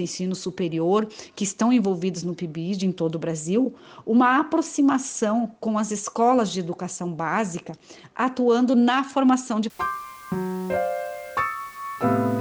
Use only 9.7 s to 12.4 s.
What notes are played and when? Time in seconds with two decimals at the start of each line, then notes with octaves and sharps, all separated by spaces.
9.79 C6 D6 G6
10.32 F#3
10.70 C5 D5 F5
11.37 C#6 D#6 E6 A6 C#7
12.01 A2 C3 B3 F5 E6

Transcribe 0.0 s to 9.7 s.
ensino superior que estão envolvidas no PIBID em todo o Brasil, uma aproximação com as escolas de educação básica, atuando na formação de